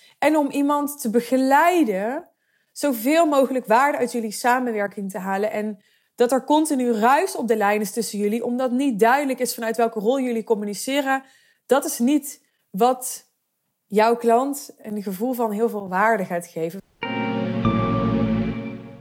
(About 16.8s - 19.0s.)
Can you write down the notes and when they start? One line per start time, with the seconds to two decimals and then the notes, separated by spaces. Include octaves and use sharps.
17.03 A#2 C#3 F#3 A3 A#3 C4 C#4 A#4
17.65 A1 A2 D6